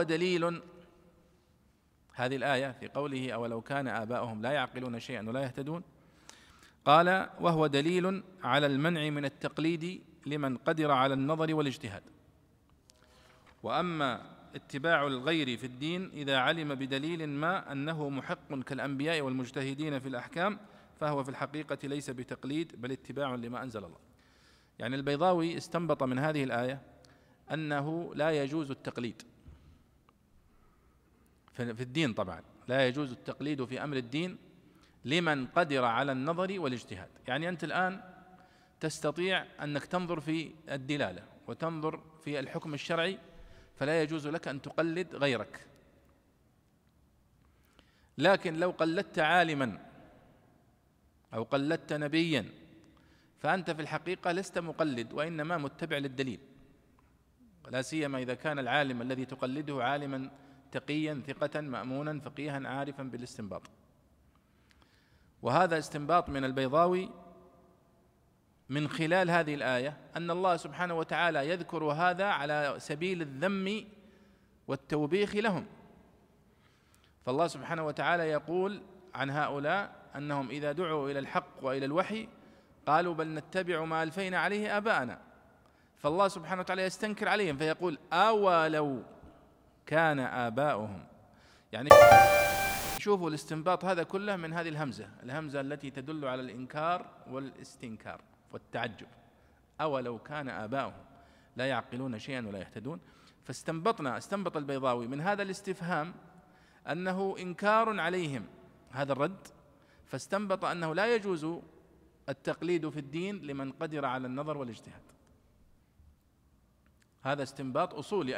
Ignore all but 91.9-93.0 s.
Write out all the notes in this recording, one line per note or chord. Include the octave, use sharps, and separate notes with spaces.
D5
F5
G5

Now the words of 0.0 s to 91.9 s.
دليل هذه الآية في قوله أولو كان آباؤهم لا يعقلون شيئا ولا يهتدون؟ قال وهو دليل على المنع من التقليد لمن قدر على النظر والاجتهاد. وأما اتباع الغير في الدين إذا علم بدليل ما أنه محق كالأنبياء والمجتهدين في الأحكام فهو في الحقيقة ليس بتقليد بل اتباع لما أنزل الله. يعني البيضاوي استنبط من هذه الآية أنه لا يجوز التقليد. في الدين طبعا لا يجوز التقليد في أمر الدين لمن قدر على النظر والاجتهاد. يعني أنت الآن تستطيع أنك تنظر في الدلالة وتنظر في الحكم الشرعي فلا يجوز لك أن تقلد غيرك. لكن لو قلدت عالما أو قلدت نبيا فأنت في الحقيقة لست مقلد وإنما متبع للدليل. لا سيما إذا كان العالم الذي تقلده عالما تقيا ثقة مامونا فقيها عارفا بالاستنباط. وهذا استنباط من البيضاوي من خلال هذه الآية أن الله سبحانه وتعالى يذكر هذا على سبيل الذم والتوبيخ لهم. فالله سبحانه وتعالى يقول عن هؤلاء أنهم إذا دعوا إلى الحق وإلى الوحي قالوا بل نتبع ما ألفينا عليه آباءنا. فالله سبحانه وتعالى يستنكر عليهم فيقول أولو كان آباؤهم. يعني